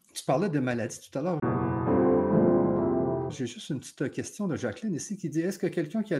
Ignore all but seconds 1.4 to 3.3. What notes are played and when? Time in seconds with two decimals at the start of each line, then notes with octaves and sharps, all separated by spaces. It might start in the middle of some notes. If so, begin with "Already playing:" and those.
1.42 F#1 E2 B2
1.86 G1 F2 D3 G3 C4
2.30 C2 A#2 F3 G#3 C4
2.75 F2 C3 E3